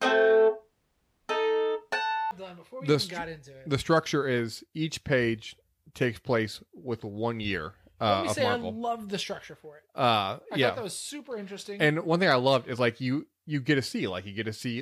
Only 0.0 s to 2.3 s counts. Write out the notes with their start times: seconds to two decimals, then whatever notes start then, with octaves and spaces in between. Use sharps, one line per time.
0.02 A3 C4 F#4 A4 C5 D#5
1.29 D#4 A4
1.92 F#5 A5